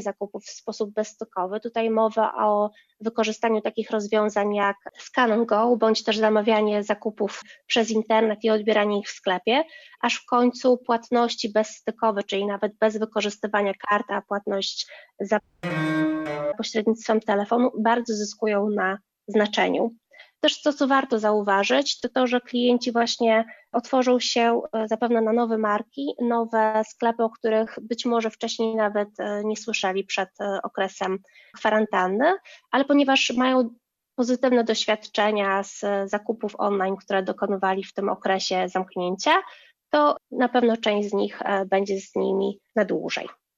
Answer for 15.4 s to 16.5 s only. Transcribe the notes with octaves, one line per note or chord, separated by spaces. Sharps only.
F3
D#3
D3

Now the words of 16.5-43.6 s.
pośrednictwem telefonu bardzo zyskują na znaczeniu. Też to, co warto zauważyć, to to, że klienci właśnie otworzą się e, zapewne na nowe marki, nowe sklepy, o których być może wcześniej nawet e, nie słyszeli przed e, okresem kwarantanny, ale ponieważ mają pozytywne doświadczenia z zakupów online, które dokonywali w tym okresie zamknięcia, to na pewno część z nich będzie z nimi na dłużej.